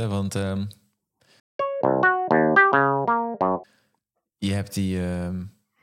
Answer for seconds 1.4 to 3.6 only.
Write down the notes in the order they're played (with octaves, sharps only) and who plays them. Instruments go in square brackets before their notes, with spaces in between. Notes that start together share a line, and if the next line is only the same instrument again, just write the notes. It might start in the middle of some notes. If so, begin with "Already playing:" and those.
[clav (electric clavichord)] C#5
C2
F#4
D#2
G4
C#3
A#3
F#2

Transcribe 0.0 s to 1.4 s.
Hè? Want ehm,